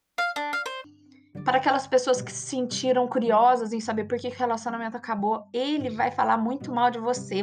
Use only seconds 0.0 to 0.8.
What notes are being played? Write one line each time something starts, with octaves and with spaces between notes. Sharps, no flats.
F5
D4
F5
C5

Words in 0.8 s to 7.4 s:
para aquelas pessoas que se sentiram curiosas em saber por que o relacionamento acabou. Ele vai falar muito mal de você.